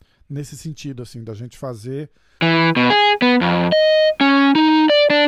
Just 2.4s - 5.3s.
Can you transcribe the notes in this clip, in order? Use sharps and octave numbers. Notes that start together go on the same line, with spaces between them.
E3
B2
G#4
B3
F2
D#5
C#4
D#4
D5
D4